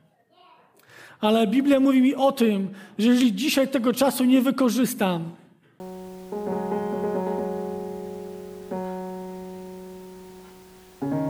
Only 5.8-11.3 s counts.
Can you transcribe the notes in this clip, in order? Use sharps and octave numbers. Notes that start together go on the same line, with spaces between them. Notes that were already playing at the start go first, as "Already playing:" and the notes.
Already playing: F#3
G#3
F#3
G#3
G#3
F#3
G#3
F#3
G#3
F#3
F#3
C#3
D#3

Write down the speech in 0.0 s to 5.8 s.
Ale Biblia mówi mi o tym, że jeżeli dzisiaj tego czasu nie wykorzystam,